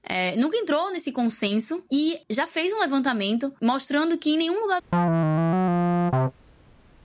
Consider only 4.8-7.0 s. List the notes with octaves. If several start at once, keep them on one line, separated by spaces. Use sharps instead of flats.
F3
E3
D#3
E3
F#3
F3
C3